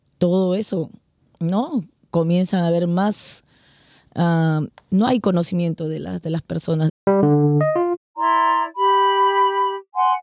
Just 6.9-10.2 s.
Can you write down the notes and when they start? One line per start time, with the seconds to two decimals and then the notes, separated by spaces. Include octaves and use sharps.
7.07 G3
7.23 D3
7.61 D#5
7.76 F4
8.17 E4 D5 A#5 C6
8.76 G4 B5
9.95 F#5 G#5 C6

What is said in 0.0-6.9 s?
todo eso, ¿no? Comienzan a haber más Ah, no hay conocimiento de, las de las personas